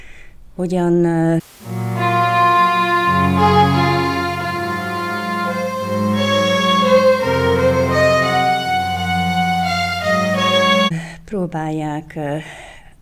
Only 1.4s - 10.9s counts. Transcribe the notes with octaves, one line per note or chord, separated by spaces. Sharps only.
A#2 F#3
F4
F#2 C#3 F#3
G#4
F4
G#2 F#3 F4
C5
G#2 F#3
C#5
C5
F2 C3 F#3 A#4
C5
D#5
F#5
F#2 F3
F#5
F5
G#2 F#3 D#5
C#5